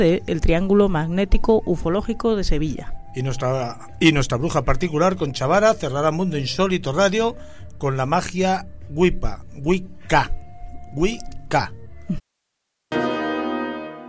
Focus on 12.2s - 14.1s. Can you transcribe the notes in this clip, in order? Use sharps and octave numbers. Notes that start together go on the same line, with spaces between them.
D#2 D#3 B3 D#4 F4